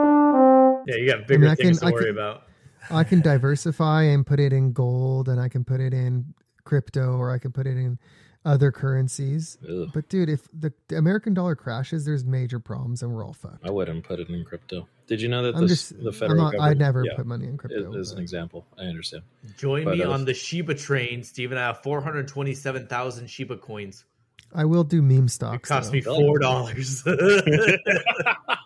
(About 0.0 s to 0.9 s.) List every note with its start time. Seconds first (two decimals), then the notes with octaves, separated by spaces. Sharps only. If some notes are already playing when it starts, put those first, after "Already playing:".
Already playing: D4
0.33 C4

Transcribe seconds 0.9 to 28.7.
yeah, you got bigger I things can- to I worry can- about. I can diversify and put it in gold and I can put it in crypto or I can put it in other currencies. Ugh, But dude, if the, the American dollar crashes, there's major problems and we're all fucked. I wouldn't put it in crypto. Did you know that I'm this, just the federal not, government? I'd never yeah, put money in crypto. is, is an example. I understand. Join But, me uh, on the Shiba train, Stephen. I have 427,000 Shiba coins. I will do meme It stocks. cost though. me $4.